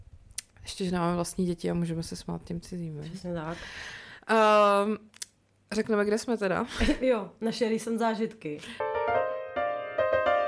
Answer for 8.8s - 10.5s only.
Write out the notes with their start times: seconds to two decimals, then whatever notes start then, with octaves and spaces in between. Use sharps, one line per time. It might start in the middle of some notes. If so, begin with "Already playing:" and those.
Already playing: A4 C5 D5
8.94 A#4 D5
9.08 F5
9.14 C5 D#5
9.56 D5 F5
9.98 C5 D#5
10.12 C5 D#5
10.26 D5 F5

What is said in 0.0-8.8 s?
Ještě, že máme vlastní děti a můžeme se smát těm cizím. Přesně tak. Um, řekneme, kde jsme teda? jo, naše recent zážitky.